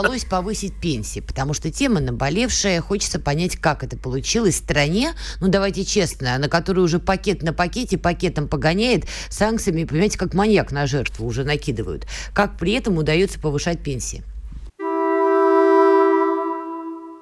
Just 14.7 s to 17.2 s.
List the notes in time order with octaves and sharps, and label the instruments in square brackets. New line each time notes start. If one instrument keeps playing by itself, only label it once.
[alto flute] E4 [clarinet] G4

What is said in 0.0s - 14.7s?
удалось повысить пенсии? Потому что тема наболевшая, хочется понять, как это получилось в стране, ну давайте честно, на которую уже пакет на пакете, пакетом погоняет, санкциями, понимаете, как маньяк на жертву уже накидывают. Как при этом удается повышать пенсии?